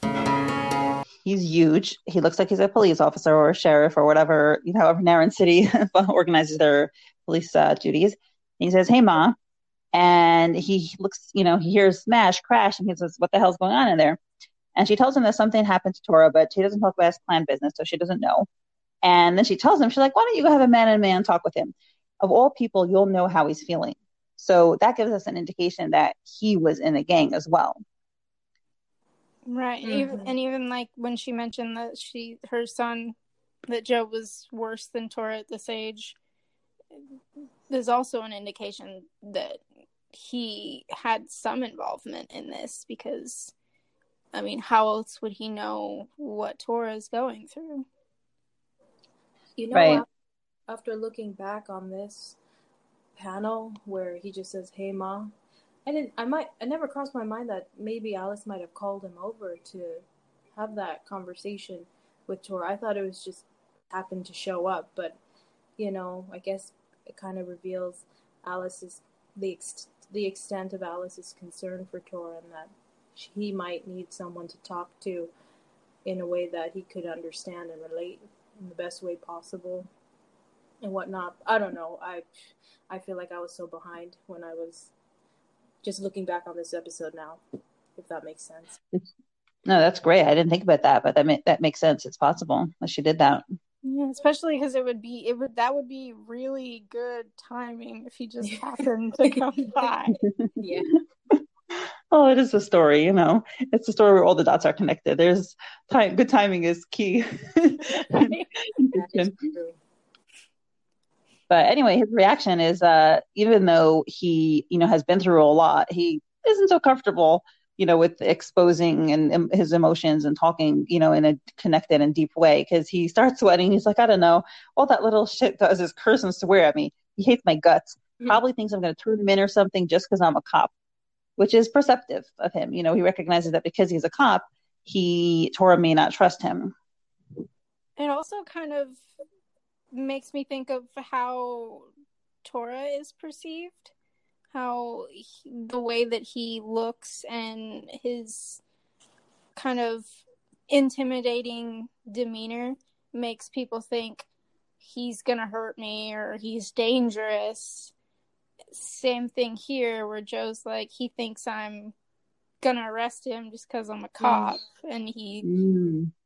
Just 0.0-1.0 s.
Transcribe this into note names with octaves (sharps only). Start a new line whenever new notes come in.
C#3 A3
C#3
C#4
C#3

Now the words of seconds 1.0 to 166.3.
He's huge. He looks like he's a police officer or a sheriff or whatever, you know, however Naryn City organizes their police uh, duties. he says, Hey, Ma. And he looks, you know, he hears smash, crash, and he says, What the hell's going on in there? And she tells him that something happened to Tora, but she doesn't talk about his clan business, so she doesn't know. And then she tells him, She's like, Why don't you go have a man and man talk with him? Of all people, you'll know how he's feeling. So that gives us an indication that he was in a gang as well. Right. Mm-hmm. Even, and even like when she mentioned that she her son that Joe was worse than Tora at this age, there's also an indication that he had some involvement in this because I mean, how else would he know what Tora is going through? You know, right. after looking back on this panel where he just says, "Hey, mom," I didn't. I might. I never crossed my mind that maybe Alice might have called him over to have that conversation with Tor. I thought it was just happened to show up, but you know, I guess it kind of reveals Alice's the ex- the extent of Alice's concern for Tor and that he might need someone to talk to in a way that he could understand and relate in the best way possible and whatnot. I don't know. I I feel like I was so behind when I was just looking back on this episode now, if that makes sense. No, that's great. I didn't think about that, but that ma- that makes sense. It's possible that she did that. Yeah, especially because it would be it would that would be really good timing if he just happened to come by. Yeah. Oh, it is a story, you know. It's a story where all the dots are connected. There's time. Good timing is key. That is true. but anyway, his reaction is uh, even though he, you know, has been through a lot, he isn't so comfortable, you know, with exposing and um, his emotions and talking, you know, in a connected and deep way. Because he starts sweating. He's like, I don't know, all that little shit does is curse and swear at me. He hates my guts. Mhm. Probably thinks I'm going to turn him in or something just because I'm a cop, which is perceptive of him. You know, he recognizes that because he's a cop, he Tora may not trust him. It also kind of makes me think of how Tora is perceived, how he, the way that he looks and his kind of intimidating demeanor makes people think he's gonna hurt me or he's dangerous. Same thing here, where Joe's like he thinks I'm gonna arrest him just because I'm a cop, and he Mm.